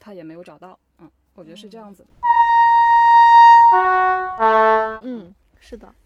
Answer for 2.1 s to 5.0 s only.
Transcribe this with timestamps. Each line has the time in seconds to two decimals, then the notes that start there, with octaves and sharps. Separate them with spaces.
2.25 A#5
3.73 F#4
4.40 A3